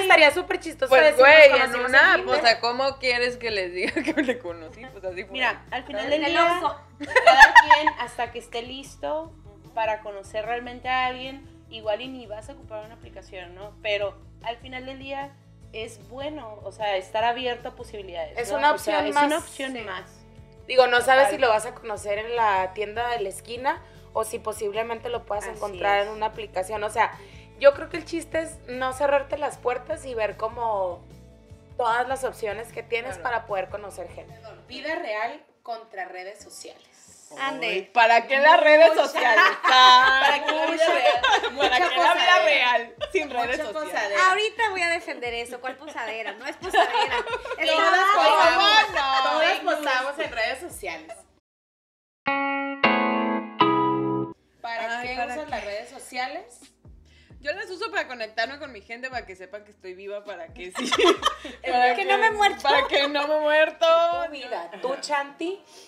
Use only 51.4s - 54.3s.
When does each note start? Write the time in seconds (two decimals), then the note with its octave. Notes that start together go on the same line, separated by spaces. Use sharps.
52.27 C#4
52.84 A3 B3 E4 G#4 C5 C#5
53.61 C2 E4 G#4 B5